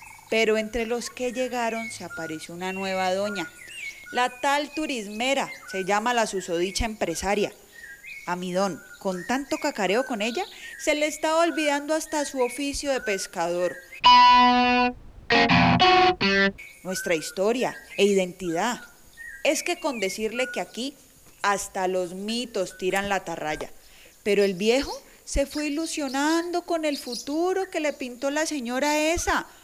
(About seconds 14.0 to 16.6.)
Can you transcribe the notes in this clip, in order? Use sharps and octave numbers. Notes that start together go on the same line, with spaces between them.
B3 B5
A#3 C#4
F2 B2
F3 F#4
G3